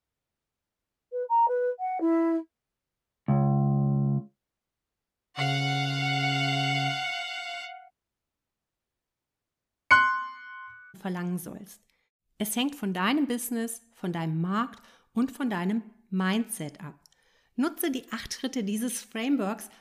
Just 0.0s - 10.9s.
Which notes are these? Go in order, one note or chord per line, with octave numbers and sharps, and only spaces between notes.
B4
A#5
B4
F#5
E4
C#2
C#3 F5 F#5
C6 F#6 C#7